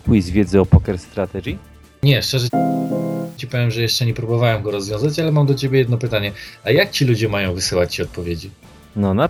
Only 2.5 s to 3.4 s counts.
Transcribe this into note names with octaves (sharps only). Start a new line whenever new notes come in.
C3 E3 G#3 C4 F5
C3 E3 G#3 C4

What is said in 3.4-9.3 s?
ci powiem, że jeszcze nie próbowałem go rozwiązać, ale mam do ciebie jedno pytanie. A jak ci ludzie mają wysyłać ci odpowiedzi? No na